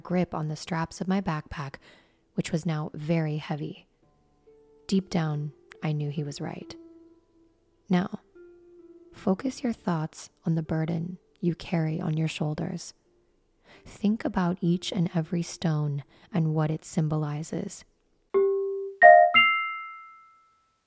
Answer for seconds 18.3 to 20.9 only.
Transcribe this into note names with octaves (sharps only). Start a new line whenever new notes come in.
G4
D#5 F5 A#6
E6 C7 F7